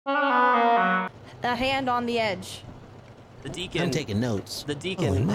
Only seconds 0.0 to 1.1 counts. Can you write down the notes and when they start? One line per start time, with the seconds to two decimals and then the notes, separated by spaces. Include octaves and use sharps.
0.07 C#4
0.15 D4
0.22 C#4
0.30 B3
0.54 A#3
0.77 F#3